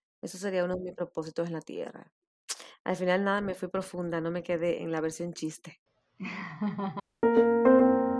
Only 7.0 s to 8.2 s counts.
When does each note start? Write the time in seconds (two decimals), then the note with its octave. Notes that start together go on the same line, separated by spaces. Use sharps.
7.23 A#3 A#4
7.37 A#3 A#4
7.65 C4 C5
7.79 C4 C5